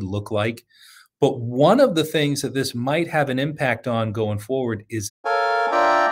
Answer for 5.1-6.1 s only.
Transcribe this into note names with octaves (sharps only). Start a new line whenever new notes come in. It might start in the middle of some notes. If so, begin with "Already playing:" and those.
A4 A#4 C#5 F5 G#5
D4 F4 D5 E5 G5 A#5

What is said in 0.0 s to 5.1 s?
look like. But one of the things that this might have an impact on going forward is